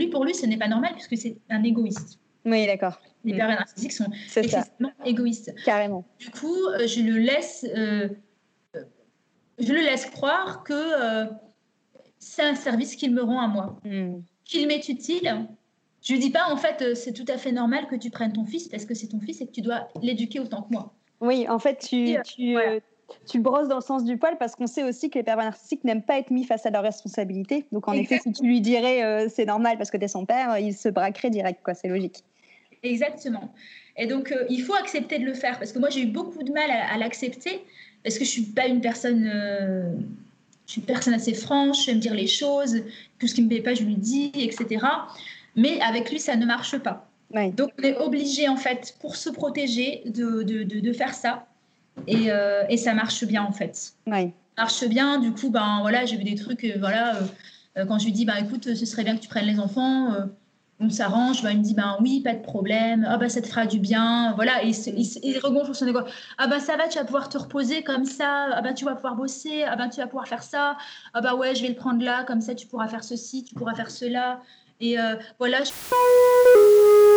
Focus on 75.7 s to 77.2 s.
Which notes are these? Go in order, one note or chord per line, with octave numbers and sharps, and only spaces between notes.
B4
B4
G#4